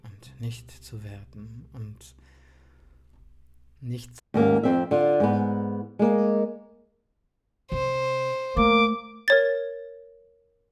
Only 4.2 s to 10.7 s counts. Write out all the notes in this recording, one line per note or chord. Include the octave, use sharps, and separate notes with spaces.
D#2 G#2 A#3 C#4
F2 C4 E5
D3 F4
G#2 B3
G#3 A#3
C3 C5
A3 A#3 D6
A#4 C#5 A6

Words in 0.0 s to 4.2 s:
und nicht zu werten und nicht